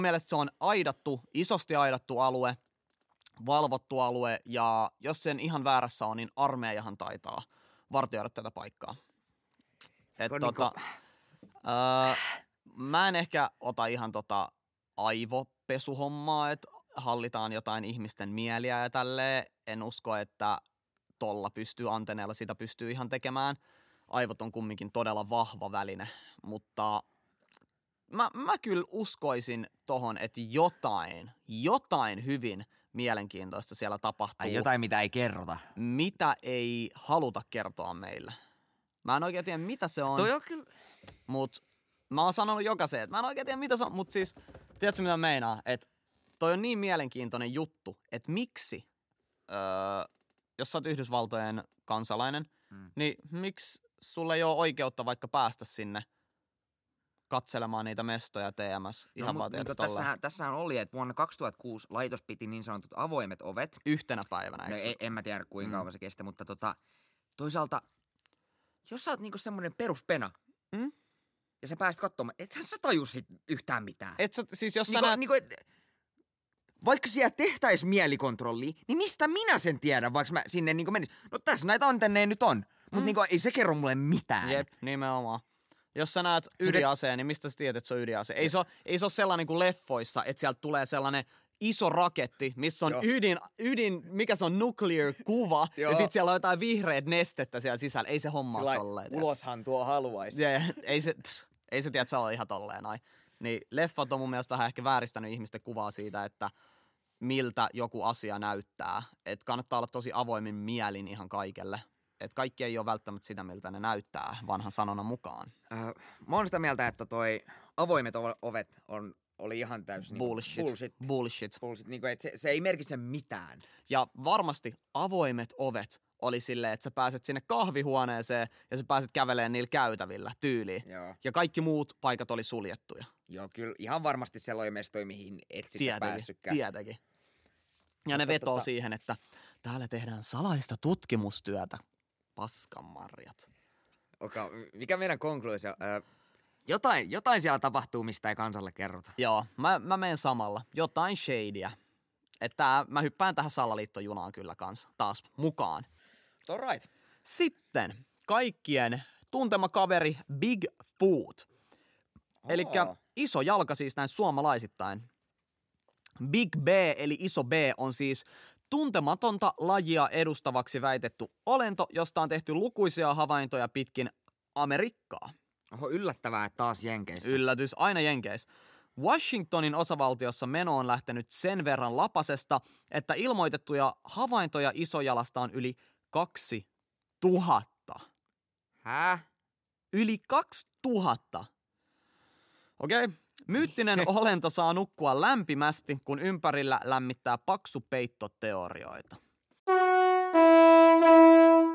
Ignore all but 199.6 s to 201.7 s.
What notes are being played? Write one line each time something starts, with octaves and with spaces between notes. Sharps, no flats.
F#4
E4
E4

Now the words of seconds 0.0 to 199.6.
mielestä se on aidattu, isosti aidattu alue, valvottu alue ja jos sen ihan väärässä on, niin armeijahan taitaa vartioida tätä paikkaa. Et Kun tota, öö, mä en ehkä ota ihan tota aivopesuhommaa, että hallitaan jotain ihmisten mieliä ja tälleen. En usko, että tolla pystyy, antenneella sitä pystyy ihan tekemään. Aivot on kumminkin todella vahva väline, mutta mä, mä kyllä uskoisin tohon, että jotain, jotain hyvin mielenkiintoista siellä tapahtuu, Ai jotain, mitä ei kerrota. mitä ei haluta kertoa meille. Mä en oikein tiedä, mitä se on. Toi on kyllä... Mut mä oon sanonut jokaiseen, että mä en oikein tiedä mitä se on, mut siis, tiedätkö mitä meinaa, että toi on niin mielenkiintoinen juttu, että miksi, öö, jos sä oot Yhdysvaltojen kansalainen, mm. niin miksi sulle ei ole oikeutta vaikka päästä sinne katselemaan niitä mestoja TMS ihan no, vaan mutta tolleen tässähän, tässähän oli, että vuonna 2006 laitos piti niin sanotut avoimet ovet. yhtenä päivänä, No, eikö se- ei, en mä tiedä kuinka kauan se kestää, mutta tota, toisaalta, jos sä oot niinku semmonen peruspena, Mm? ja sä pääset katsomaan, ethän sä taju sit yhtään mitään. Et sä, siis jos sä Niinku, näet, niinku, et, vaikka siellä tehtäis mielikontrolli, niin mistä minä sen tiedän, vaikka mä sinne niinku menis. No tässä näitä antenneja nyt on, mutta mm. niinku, ei se kerro mulle mitään. Jep, nimenomaan. Jos sä näet ydinaseen, niin mistä sä tiedät, että se on ydinase? Ei se ole, ei se ole sellainen kuin leffoissa, että sieltä tulee sellainen iso raketti, missä on Joo. ydin, ydin, mikä se on, nuclear kuva, ja sitten siellä on jotain vihreät nestettä siellä sisällä. Ei se homma ole tolleen. uloshan tuo haluaisi. Ja, ei se, pss, ei se tiedä, että se on ihan tolleen noin. Niin leffat on mun mielestä vähän ehkä vääristänyt ihmisten kuvaa siitä, että miltä joku asia näyttää. Että kannattaa olla tosi avoimin mielin ihan kaikelle. Että kaikki ei ole välttämättä sitä, miltä ne näyttää vanhan sanonnan mukaan. Äh, mä oon sitä mieltä, että toi avoimet ovet on, oli ihan täysin Bullshit. bullshit. Bullshit. bullshit niinku, et se, se, ei merkitse mitään. Ja varmasti avoimet ovet oli silleen, että sä pääset sinne kahvihuoneeseen ja sä pääset kävelemään niillä käytävillä tyyliin. Joo. Ja kaikki muut paikat oli suljettuja. Joo, kyllä ihan varmasti siellä on mestoja, mihin et sitten Tietenkin, päässytkään. tietenkin. Ja ne Mutta vetoo tota- siihen, että täällä tehdään salaista tutkimustyötä. Paskanmarjat. Oka, mikä meidän konkluusio? Äh, jotain, jotain siellä tapahtuu, mistä ei kansalle kerrota. Joo, mä, mä menen samalla. Jotain shadyä. Että mä hyppään tähän salaliittojunaan kyllä kanssa taas mukaan. All right. Sitten kaikkien tuntema kaveri Bigfoot. Eli Aa. iso jalka siis näin suomalaisittain. Big B eli iso B on siis tuntematonta lajia edustavaksi väitetty olento, josta on tehty lukuisia havaintoja pitkin Amerikkaa. Oho, yllättävää, että taas Jenkeissä. Yllätys, aina Jenkeis. Washingtonin osavaltiossa meno on lähtenyt sen verran lapasesta, että ilmoitettuja havaintoja isojalasta on yli 2000. Häh? Yli 2000. Okei. Okay. Myyttinen olento saa nukkua lämpimästi, kun ympärillä lämmittää paksu peittoteorioita.